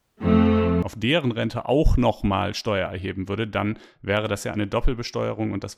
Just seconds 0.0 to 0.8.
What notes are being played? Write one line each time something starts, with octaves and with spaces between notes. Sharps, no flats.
F2 A3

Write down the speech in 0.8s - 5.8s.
auf deren Rente auch nochmal Steuer erheben würde, dann wäre das ja eine Doppelbesteuerung und das